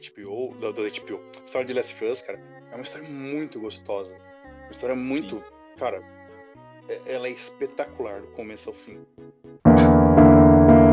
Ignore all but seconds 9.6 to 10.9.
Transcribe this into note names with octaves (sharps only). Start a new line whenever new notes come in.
E2 D3 A#3 E4
E2 D3 A#3 E4
D3 A#3 E4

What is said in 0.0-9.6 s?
de HBO, do, do HBO, a história de Last of Us, cara, é uma história muito gostosa. Uma história muito, Sim. cara, é, ela é espetacular do começo ao fim.